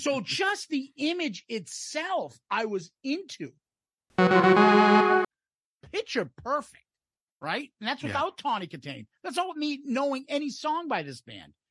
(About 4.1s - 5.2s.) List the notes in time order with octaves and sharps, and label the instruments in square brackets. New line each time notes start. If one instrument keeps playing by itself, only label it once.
[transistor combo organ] F#3 [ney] B4
[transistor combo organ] F#3 [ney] F4
[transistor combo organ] F#3 [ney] F#4
[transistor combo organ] G#3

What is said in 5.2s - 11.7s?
Picture perfect, right? And that's Yeah. without Tawny Kitaen. That's all me knowing any song by this band.